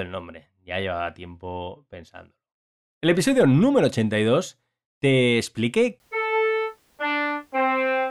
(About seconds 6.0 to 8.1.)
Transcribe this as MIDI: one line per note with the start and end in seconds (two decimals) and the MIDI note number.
6.13 6.66 69
7.00 7.35 62
7.54 8.05 60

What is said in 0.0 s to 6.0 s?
del nombre. Ya llevaba tiempo pensando. En el episodio número 82 te expliqué